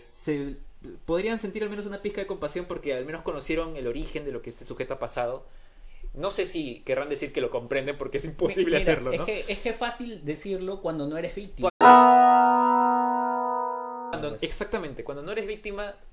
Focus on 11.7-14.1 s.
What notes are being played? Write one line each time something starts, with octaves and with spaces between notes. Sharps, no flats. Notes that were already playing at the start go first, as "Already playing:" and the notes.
B3 A#4 E5 A#5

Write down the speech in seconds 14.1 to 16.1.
Cuando, pues. exactamente, cuando no eres víctima